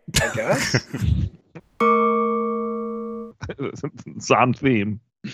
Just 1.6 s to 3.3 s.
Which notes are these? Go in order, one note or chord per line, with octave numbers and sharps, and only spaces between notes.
A3 A#4 C#6 D6 C#7